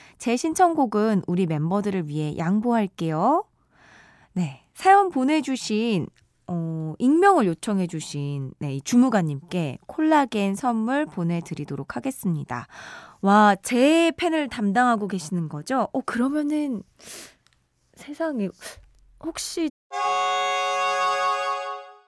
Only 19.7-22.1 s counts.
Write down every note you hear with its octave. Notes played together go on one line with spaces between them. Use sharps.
G#4 C#5 F#5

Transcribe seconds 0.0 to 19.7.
제 신청곡은 우리 멤버들을 위해 양보할게요. 네. 사연 보내주신, 어, 익명을 요청해주신, 네, 이 주무관님께 콜라겐 선물 보내드리도록 하겠습니다. 와, 제 팬을 담당하고 계시는 거죠? 어, 그러면은, 세상에, 혹시